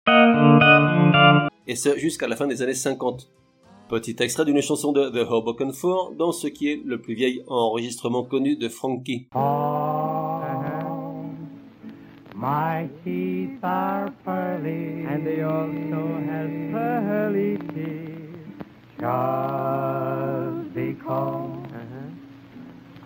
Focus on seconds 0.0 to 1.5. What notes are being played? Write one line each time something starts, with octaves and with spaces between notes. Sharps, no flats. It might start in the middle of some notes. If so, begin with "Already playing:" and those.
A#3 D#5 F#5
D3
D3 D#5 F#5
F3
D3 D5 F5